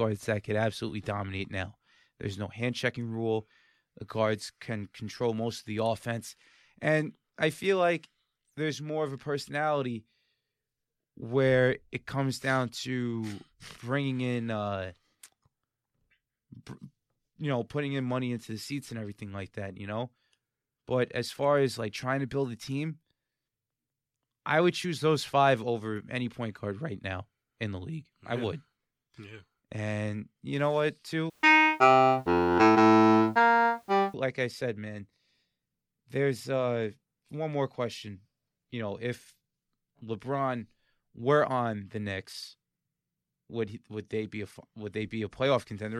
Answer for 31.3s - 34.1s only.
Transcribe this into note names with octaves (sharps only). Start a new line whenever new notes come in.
D#4
C3
F2
A2
A2
A#3
G3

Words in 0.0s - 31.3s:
guards that could absolutely dominate now. There's no hand checking rule. The guards can control most of the offense. And I feel like there's more of a personality where it comes down to bringing in, uh, you know, putting in money into the seats and everything like that, you know? But as far as like trying to build a team, I would choose those five over any point guard right now in the league. I would. Yeah, And you know what, too?